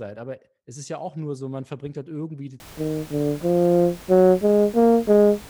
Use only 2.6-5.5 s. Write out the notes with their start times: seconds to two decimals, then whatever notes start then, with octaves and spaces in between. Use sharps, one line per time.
2.78 D#3
3.11 D3
3.44 F3
4.10 F#3
4.43 G#3
4.75 A#3
5.08 G#3